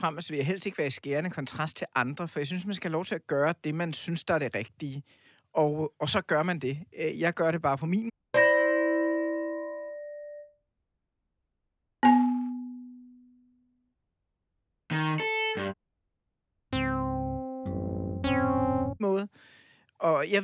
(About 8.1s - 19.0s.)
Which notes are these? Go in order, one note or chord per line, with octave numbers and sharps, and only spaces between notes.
E4 C5 D5 A#6
B3 G#5
D#3
A4
G2
C#2 G#2 C4
A1 F#2 G3
D#1 F#2 A2 C4 C#4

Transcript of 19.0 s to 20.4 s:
måde. Og jeg